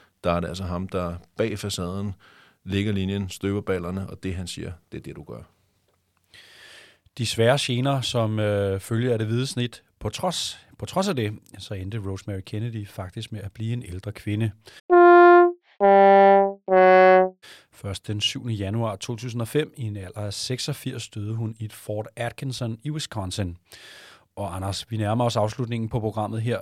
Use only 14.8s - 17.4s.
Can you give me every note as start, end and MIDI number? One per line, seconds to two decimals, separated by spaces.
14.91 15.46 65
15.82 16.49 55
16.70 17.22 54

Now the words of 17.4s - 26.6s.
Først den 7. januar 2005, i en alder af 86, døde hun i et Fort Atkinson i Wisconsin. Og Anders, vi nærmer os afslutningen på programmet her.